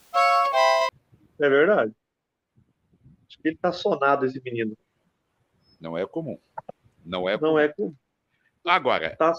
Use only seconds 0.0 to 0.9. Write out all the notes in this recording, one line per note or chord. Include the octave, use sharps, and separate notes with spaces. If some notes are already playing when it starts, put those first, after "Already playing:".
C#5 F5 C#6 E6
C5 E5 G5 B5